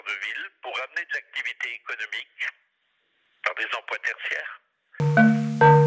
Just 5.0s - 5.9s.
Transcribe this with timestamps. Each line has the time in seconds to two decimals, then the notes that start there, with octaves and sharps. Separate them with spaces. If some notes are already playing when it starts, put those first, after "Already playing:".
Already playing: D3
5.17 A3
5.61 D3